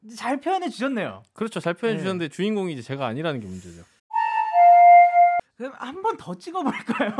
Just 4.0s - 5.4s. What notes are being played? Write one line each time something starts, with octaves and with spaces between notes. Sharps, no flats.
A5 A#5
F5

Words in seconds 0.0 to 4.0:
잘 표현해 주셨네요. 그렇죠. 잘 표현해 네. 주셨는데 주인공이 이제 제가 아니라는 게 문제죠.